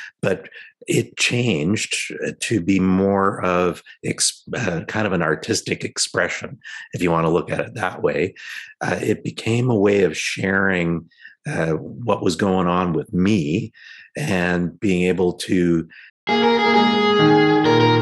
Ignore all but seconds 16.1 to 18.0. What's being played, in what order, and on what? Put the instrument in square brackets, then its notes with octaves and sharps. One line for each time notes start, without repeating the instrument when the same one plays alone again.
[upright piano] A#3 [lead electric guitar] G#4
[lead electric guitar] A#4
G#4
[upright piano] A#3
[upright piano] G#3 [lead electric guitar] G#4
[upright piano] D#3
[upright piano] A#2 [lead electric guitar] A#4
[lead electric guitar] A#4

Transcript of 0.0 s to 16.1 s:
But it changed to be more of uh, kind of an artistic expression, if you want to look at it that way. Uh, it became a way of sharing uh, what was going on with me and being able to